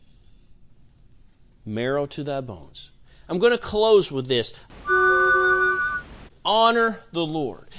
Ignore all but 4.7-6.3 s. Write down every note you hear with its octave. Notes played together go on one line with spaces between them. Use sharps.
F#4 D6 F#6
C5
F#4